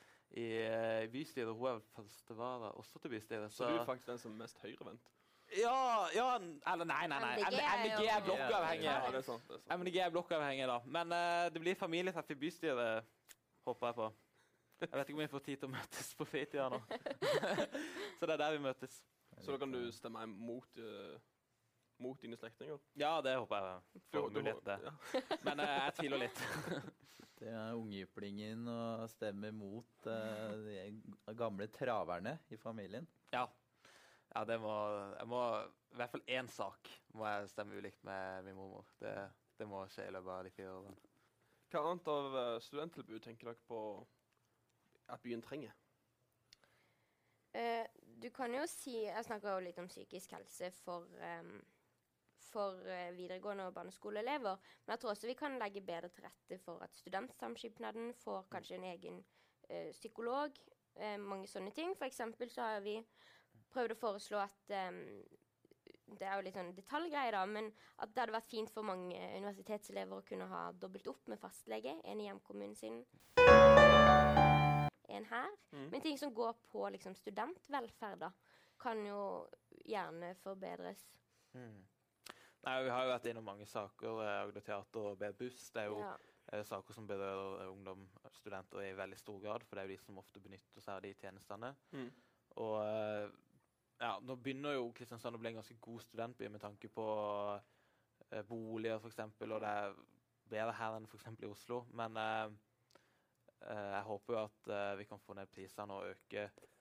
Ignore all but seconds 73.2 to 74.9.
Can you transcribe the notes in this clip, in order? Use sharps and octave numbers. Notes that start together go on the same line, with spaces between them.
B4
D2 C#5
D5
D2
F#5
D3 G5